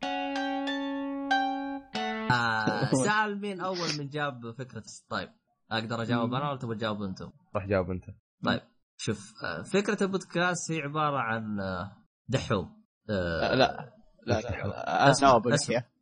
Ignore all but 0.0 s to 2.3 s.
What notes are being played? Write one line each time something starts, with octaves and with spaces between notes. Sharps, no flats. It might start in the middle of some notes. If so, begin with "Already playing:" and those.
C#4 F#5
G5
A5
G5
A3 F#5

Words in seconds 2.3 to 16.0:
سأل مين أول من جاب فكرة طيب أقدر أجاوب أنا ولا تبغى تجاوب أنتم؟ روح جاوب أنت طيب شوف آه فكرة البودكاست هي عبارة عن آه، دحوم لا لا لا لا أسمع.